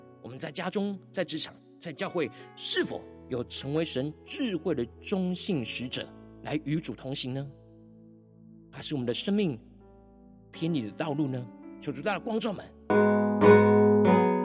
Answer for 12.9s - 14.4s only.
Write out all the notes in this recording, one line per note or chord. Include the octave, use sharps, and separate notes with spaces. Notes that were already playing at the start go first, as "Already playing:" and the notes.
Already playing: G#2 G#3 B3 F#4
G#2 G#3 B3 F#4
F#3 B3 G#4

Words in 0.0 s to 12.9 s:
我们在家中、在职场、在教会，是否有成为神智慧的忠信使者，来与主同行呢？还是我们的生命偏离的道路呢？求主大家观众们。